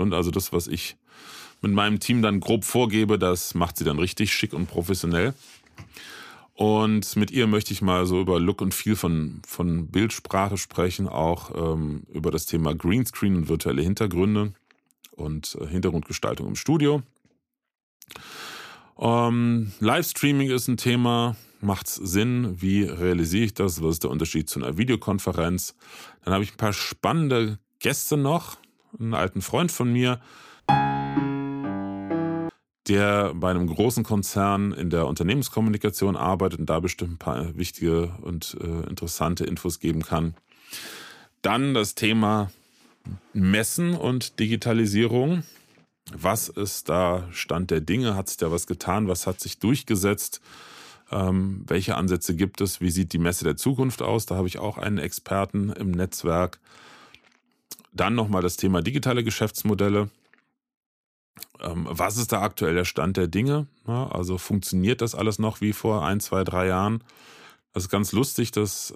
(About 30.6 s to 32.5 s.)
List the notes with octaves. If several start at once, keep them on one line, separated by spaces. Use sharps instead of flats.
C#2 G#5
C#3
G2
E3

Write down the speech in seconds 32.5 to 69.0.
der bei einem großen Konzern in der Unternehmenskommunikation arbeitet und da bestimmt ein paar wichtige und äh, interessante Infos geben kann. Dann das Thema Messen und Digitalisierung. Was ist da Stand der Dinge? Hat sich da was getan? Was hat sich durchgesetzt? Ähm, welche Ansätze gibt es? Wie sieht die Messe der Zukunft aus? Da habe ich auch einen Experten im Netzwerk. Dann nochmal das Thema digitale Geschäftsmodelle. Ähm, was ist da aktuell der Stand der Dinge? Also funktioniert das alles noch wie vor ein, zwei, drei Jahren? Das ist ganz lustig, dass